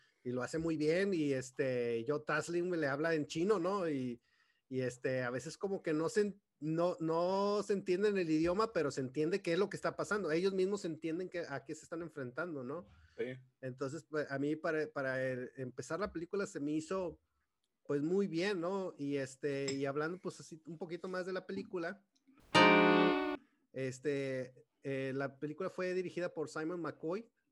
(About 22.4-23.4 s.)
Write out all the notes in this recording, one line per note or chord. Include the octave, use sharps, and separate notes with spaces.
F3 G#3 D4 D#4 F#4 D5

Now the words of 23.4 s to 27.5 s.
este, eh, la película fue dirigida por Simon McCoy.